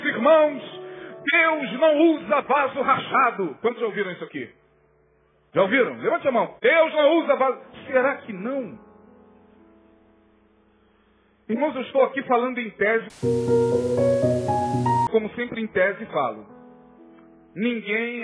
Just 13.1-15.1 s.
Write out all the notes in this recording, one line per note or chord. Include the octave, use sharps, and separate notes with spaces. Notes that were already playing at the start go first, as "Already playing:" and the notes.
B2 A#4
B2 A#4
B2 B4
B2 C#5
B2 D#5
B2 G#5
B2
A#5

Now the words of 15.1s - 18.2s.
como sempre em tese falo. Ninguém